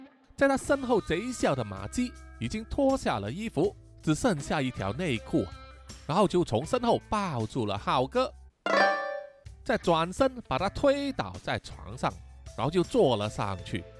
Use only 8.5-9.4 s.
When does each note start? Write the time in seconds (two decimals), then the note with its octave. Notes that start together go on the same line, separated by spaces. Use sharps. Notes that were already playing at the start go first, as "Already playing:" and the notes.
8.66 F5
8.70 E5
8.73 C#5
8.77 D5
8.80 G5